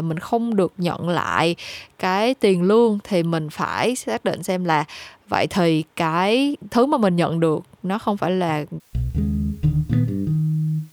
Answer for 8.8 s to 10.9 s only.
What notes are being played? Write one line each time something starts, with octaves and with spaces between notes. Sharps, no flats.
B1
D#2 C#3 G#3
D1 D3 D#3
A#2 D#3 A3 B3
G2
D#3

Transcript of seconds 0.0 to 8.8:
mình không được nhận lại cái tiền lương thì mình phải xác định xem là vậy thì cái thứ mà mình nhận được nó không phải là